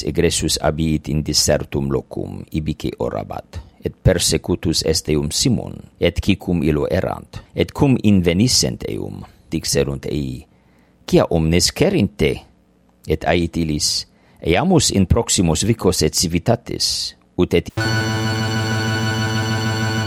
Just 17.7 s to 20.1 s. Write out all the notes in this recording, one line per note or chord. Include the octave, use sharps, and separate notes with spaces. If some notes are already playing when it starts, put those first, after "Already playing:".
A2 F#6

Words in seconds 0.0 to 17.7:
egressus abiit in desertum locum, ibice orabat et persecutus est eum Simon, et cicum illo erant, et cum invenissent eum, dixerunt ei, cia omnes cerinte? Et ait illis, eamus in proximus vicos et civitatis, ut et